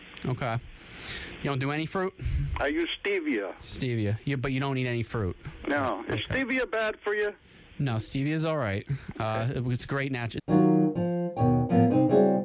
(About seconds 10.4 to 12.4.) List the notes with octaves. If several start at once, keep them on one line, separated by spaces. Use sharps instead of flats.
D#3 F#3 F4 F#4
F3
D#2 B2 C#5 G5
A2 F3 A#3 B3
C3 C4 D#4 B4
C#3 G3 C4 E4 F#4 G#4